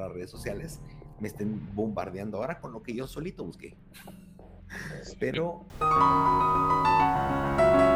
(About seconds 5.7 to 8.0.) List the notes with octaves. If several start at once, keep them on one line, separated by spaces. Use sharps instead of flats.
D#3 D#6
C#6
F#2 B5
F#2
F#3 B5
F#2 D#6
F#2 D#6
D#3 B5
F#2 A5
C#4 F#5
C#2
C#4
C#2
F#3 E5
C#4
E5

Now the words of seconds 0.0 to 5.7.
las redes sociales me estén bombardeando ahora con lo que yo solito busqué. Pero,